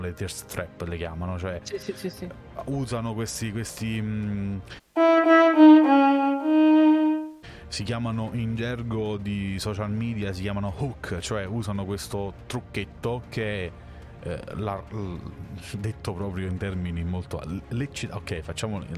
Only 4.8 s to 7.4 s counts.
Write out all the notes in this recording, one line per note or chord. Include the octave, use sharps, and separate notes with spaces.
E4
E4
D#4
C#4
D#4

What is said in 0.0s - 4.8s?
le thirst trap le chiamano, cioè sì, sì, usano questi, questi mh, mm,